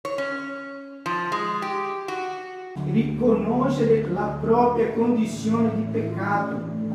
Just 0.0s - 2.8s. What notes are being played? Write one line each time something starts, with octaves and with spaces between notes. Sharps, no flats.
C#5
C#4
F3
G#3
G4
F#4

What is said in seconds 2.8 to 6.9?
riconoscere la propria condizione di peccato,